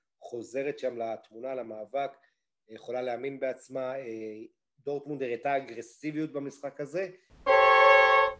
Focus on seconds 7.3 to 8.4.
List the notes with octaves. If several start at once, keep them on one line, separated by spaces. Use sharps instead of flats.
G4 A4 C5 C#5